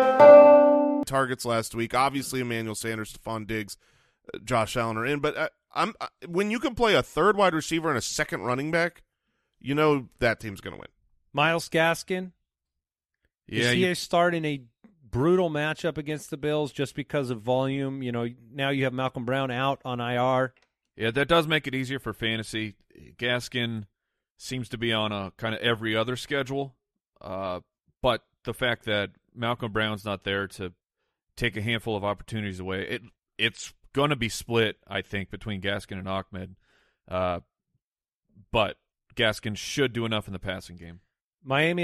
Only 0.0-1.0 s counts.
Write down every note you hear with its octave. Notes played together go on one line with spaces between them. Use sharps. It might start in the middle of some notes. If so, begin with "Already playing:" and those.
Already playing: C4
D4